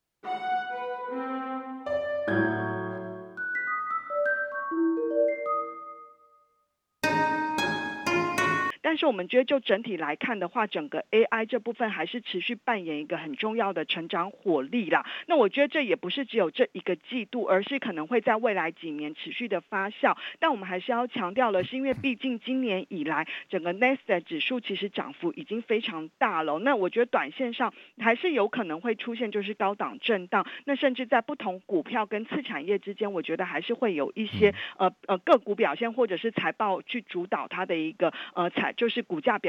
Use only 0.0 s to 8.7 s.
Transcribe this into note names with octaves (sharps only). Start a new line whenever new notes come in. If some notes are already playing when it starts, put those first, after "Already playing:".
F#5
B4
C4
D5
A2 F#3 C#5 G6 G#6
F#6
B6
D#6
E6
D5
G6
C#6
E4
A#4
D5
C7
D#6
D#4
G#5
F4
F#4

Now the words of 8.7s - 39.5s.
但是我们觉得就整体来看的话，整个 AI 这部分还是持续扮演一个很重要的成长火力啦。那我觉得这也不是只有这一个季度，而是可能会在未来几年持续的发酵。但我们还是要强调的是，因为毕竟今年以来整个 Nasdaq 指数其实涨幅已经非常大了。那我觉得短线上还是有可能会出现就是高档震荡。那甚至在不同股票跟次产业之间，我觉得还是会有一些呃呃个股表现或者是财报去主导它的一个呃财就是股价表。